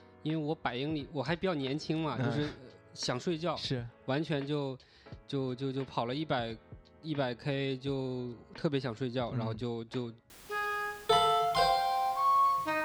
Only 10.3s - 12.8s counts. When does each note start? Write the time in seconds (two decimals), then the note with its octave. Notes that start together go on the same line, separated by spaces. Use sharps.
10.49 G#4
11.10 A4 F5 B5
11.55 C5 F5 G5 C6
12.15 C#6
12.65 D#4